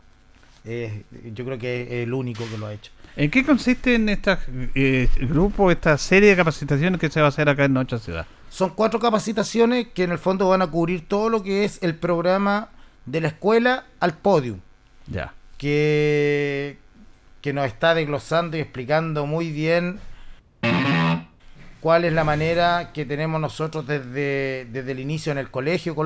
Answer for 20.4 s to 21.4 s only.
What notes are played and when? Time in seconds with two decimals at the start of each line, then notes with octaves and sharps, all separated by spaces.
20.64 A#2
20.71 F2
20.78 C3
20.85 C#3
20.92 E2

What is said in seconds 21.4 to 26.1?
cuál es la manera que tenemos nosotros desde, desde el inicio en el colegio con